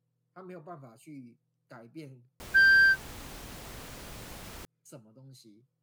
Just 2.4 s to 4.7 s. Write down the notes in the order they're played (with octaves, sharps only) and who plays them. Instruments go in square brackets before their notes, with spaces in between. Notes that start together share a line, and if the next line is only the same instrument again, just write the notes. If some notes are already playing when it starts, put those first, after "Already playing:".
[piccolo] G6